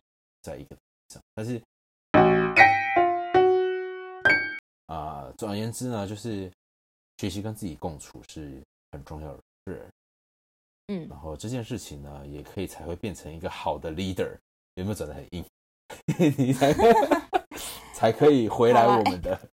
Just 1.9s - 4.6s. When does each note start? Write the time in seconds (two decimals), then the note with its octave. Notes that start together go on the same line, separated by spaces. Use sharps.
2.14 A1 F#4
2.56 G5 A#6 B6 C#7 D#7
2.96 F4
3.34 F#4
4.25 G6 C#7